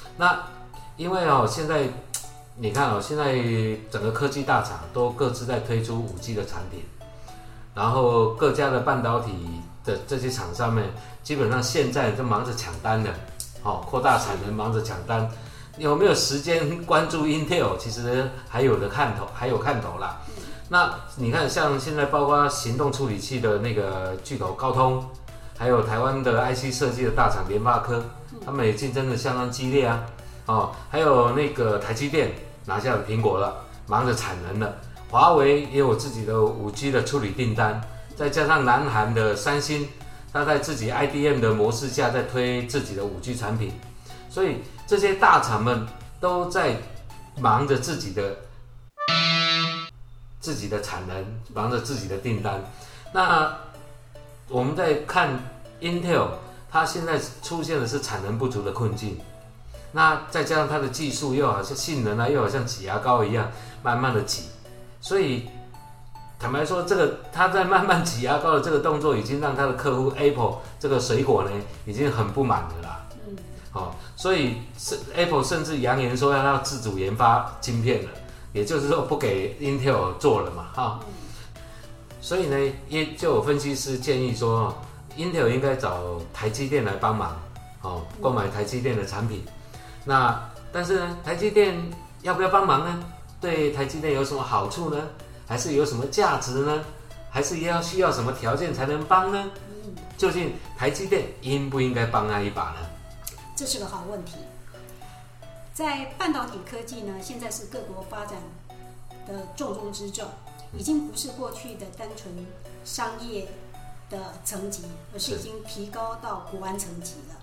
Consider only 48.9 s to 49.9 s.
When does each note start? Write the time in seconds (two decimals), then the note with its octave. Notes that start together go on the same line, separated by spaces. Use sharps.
48.99 D5
49.09 E3 E5